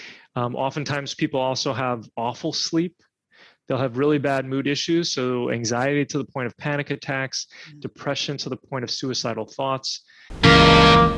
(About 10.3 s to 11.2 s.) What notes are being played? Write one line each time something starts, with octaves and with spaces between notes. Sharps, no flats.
C#2 G2 C#3 E3 A#3 C#4